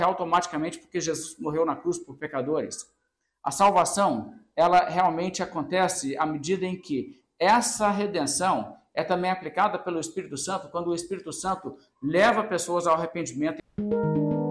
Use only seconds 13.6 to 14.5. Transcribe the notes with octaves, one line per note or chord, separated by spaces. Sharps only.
G#3
A#4
D#3
D4
B3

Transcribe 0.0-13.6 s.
automaticamente porque Jesus morreu na cruz por pecadores. A salvação, ela realmente acontece à medida em que essa redenção é também aplicada pelo Espírito Santo, quando o Espírito Santo leva pessoas ao arrependimento